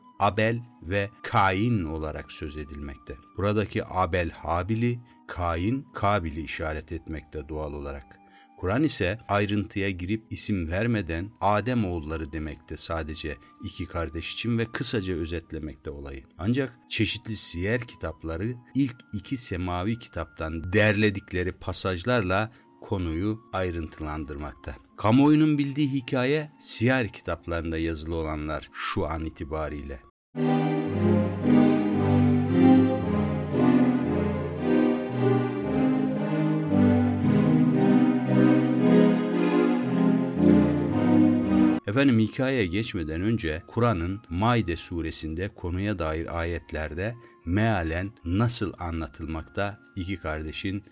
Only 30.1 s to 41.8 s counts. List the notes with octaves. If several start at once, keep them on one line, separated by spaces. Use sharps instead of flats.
D#3 B3 D4 G4
G2 F3 G#3
D3 G#3 B3 D#4 G4
G2 D3 G3 B3
G#2 F3 C4 G4
F2 D3 G#3
C3 F3 G#3 B3 D4
F2 D3 G#3
F3 B3 D#4 G4
B2 G#3 D4 G4
D#2 D3 G#3 C4
D#3 G#3 D4
G2 D3 G3 B3
C3 D#3 G#3 B3
C3 G3 B3 D#4
C3 G3 B3 D#4
F3 G#3 B3 D#4 G#4
F3 B3 D4 F4 G#4
C3 F3 G#3
F2 D3 F3 G#3 D4
G#2 F3 B3 D#4
D#2 D#3 G3 B3 D#4